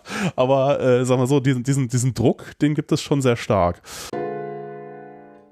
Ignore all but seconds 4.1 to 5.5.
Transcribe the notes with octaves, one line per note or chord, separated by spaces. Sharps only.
D3 G#3 F4 B4